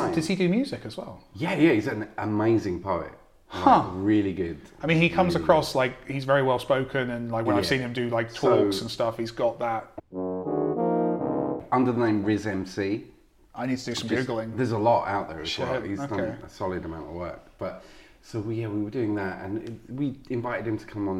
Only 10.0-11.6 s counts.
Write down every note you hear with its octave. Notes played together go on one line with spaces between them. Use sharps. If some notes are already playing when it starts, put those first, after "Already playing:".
F#2
D2 D#3 D4 F#4 G#4
F3 A#3 D#4
C#2 F#2 B2 D3 C4 D#4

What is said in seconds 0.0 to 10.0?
does, does he do music as well? Yeah, yeah, he's an amazing poet. Like, Huh. really good. I mean, he comes Really across like he's very well spoken, and like when I've seen him do like So- talks and stuff, he's got that.